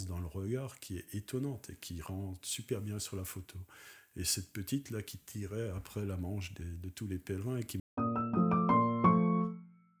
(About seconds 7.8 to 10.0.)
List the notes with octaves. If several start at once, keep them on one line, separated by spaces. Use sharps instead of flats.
A#2 D#6
E6
F3 A3 D#6
D6
A#2 C6
F3 A3 C#6